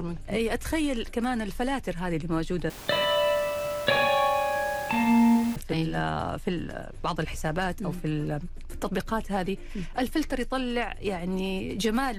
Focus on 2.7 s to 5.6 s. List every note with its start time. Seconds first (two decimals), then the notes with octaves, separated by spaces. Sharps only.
2.89 D5 E5 B5
3.88 C#5 D5 G5 G#5 C#6
4.91 A#3 A5